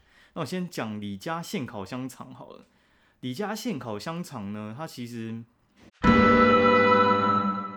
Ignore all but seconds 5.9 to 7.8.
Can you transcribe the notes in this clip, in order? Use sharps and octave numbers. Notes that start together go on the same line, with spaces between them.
G#2 G3 G#3 A#3 B4 E6